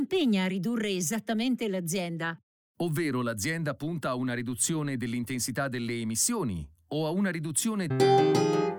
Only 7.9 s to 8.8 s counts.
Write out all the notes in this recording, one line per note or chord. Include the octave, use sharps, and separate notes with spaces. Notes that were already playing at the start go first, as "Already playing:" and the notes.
Already playing: C3
F2 G4
D#3
F3 G#4
G2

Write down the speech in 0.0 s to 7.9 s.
impegna a ridurre esattamente l'azienda? Ovvero l'azienda punta a una riduzione dell'intensità delle emissioni, o a una riduzione